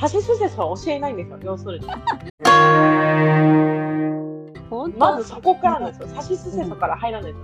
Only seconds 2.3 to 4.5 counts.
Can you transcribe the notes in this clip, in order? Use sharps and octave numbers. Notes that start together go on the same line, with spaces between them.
D#3 F4 C#5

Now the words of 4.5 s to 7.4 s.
まずそこからなんですよ。差しすせそから入らないと。